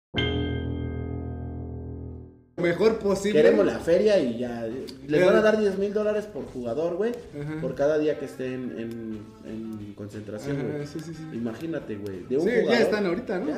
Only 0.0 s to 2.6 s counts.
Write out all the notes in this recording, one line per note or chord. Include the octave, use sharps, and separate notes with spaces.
E1 A#1 G#4 G6 C7 G7